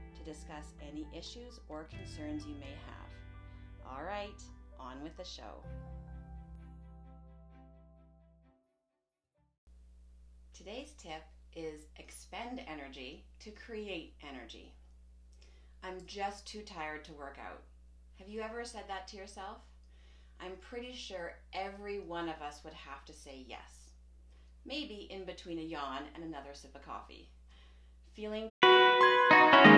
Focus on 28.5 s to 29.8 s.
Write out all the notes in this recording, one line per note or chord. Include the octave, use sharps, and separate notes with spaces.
F#4 B4
C6 G#6
D#4 F#4
C#4 E4 F#4
D#3 G#3 A#3 F4 G4 D#5